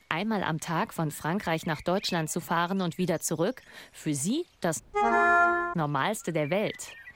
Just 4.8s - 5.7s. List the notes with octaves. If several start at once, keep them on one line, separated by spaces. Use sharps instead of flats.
G#4
A#3
F4